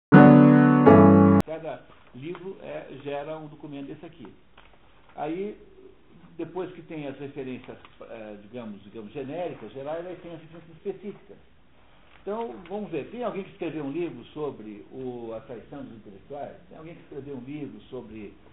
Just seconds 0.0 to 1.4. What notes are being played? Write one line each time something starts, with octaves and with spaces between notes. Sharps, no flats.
D3 F#3 B3 D4
G2 E3 A3 C#4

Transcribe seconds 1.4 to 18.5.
Cada livro é, gera um documento desse aqui. Aí depois que tem as referências, eh, digamos, digamos, genéricas, gerais, aí tem as referências específicas. Então, vamos ver, tem alguém que escreveu um livro sobre o, a traição dos intelectuais? Tem alguém que escreveu um livro sobre